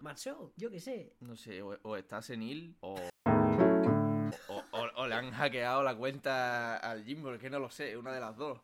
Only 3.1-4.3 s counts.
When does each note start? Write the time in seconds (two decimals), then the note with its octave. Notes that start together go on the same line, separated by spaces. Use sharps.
3.26 E2 A2 D#3
3.58 F#3 A3 C#4 E4
3.86 A2 D3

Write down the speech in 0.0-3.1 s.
Macho, yo qué sé. No sé, o, o está senil o,